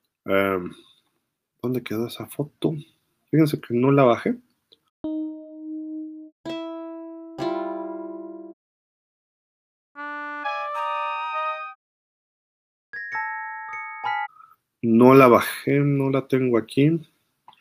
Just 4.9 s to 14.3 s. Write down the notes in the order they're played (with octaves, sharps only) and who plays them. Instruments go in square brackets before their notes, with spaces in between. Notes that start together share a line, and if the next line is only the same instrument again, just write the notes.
[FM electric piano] D#4
[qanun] E4 E5
G3 E4 F4
[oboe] D4
[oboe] D5 [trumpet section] E5 G#5
[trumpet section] G5 D#6 [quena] A#5
[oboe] D#5
[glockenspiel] G#6 A#6
A5 E6 G#6 A#6 C#7
D#6 C#7
G#5 A5 B5 F6 B6 C#7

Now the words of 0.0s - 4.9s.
em, ¿dónde quedó esa foto? Fíjense que no la bajé.